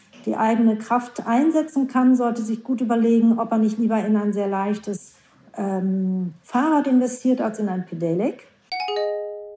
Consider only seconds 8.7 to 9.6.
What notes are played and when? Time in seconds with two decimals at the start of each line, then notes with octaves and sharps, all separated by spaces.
8.72 F#5
8.80 G#5
8.88 G#4
8.96 D#5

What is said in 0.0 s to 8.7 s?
die eigene Kraft einsetzen kann, sollte sich gut überlegen, ob er nicht lieber in ein sehr leichtes ähm, Fahrrad investiert als in ein Pedelec,